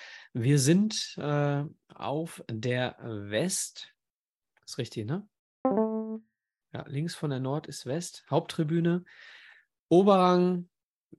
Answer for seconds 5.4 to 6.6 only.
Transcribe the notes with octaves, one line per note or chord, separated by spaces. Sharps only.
C4
G3
A3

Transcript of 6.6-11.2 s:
Ja, links von der Nord ist West, Haupttribüne. Oberrang,